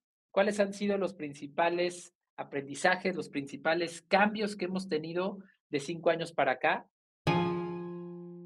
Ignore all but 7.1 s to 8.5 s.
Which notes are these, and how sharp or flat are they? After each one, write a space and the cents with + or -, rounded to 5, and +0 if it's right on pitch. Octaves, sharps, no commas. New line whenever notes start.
F3 +0 G#5 +0